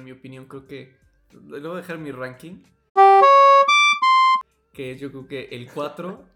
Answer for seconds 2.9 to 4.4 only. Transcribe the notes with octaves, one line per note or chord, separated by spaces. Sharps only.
G4
C#5
D6
C6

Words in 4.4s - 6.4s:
que yo creo que el 4,